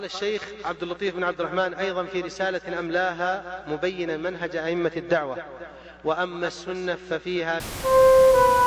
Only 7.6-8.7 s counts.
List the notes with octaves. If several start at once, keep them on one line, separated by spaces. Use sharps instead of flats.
C5
B4